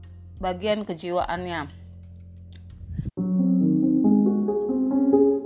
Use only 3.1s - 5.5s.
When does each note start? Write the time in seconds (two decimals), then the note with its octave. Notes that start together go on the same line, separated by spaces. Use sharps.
3.17 F#3
3.39 C4
3.61 D#3
3.82 C4
4.04 G#3
4.26 F#4
4.48 G#4
4.69 C4
4.91 C#4
5.13 G#4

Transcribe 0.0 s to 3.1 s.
bagian kejiwaannya.